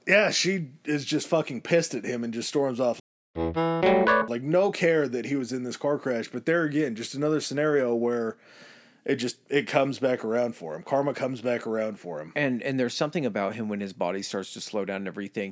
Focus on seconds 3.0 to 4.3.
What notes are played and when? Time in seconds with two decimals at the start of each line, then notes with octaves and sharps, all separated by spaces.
3.37 E2
3.56 E3
3.83 F#3 G3 A3
4.07 B4 C#5 D5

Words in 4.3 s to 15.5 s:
Like no care that he was in this car crash. But there again, just another scenario where it just it comes back around for him. Karma comes back around for him. And and there's something about him when his body starts to slow down and everything.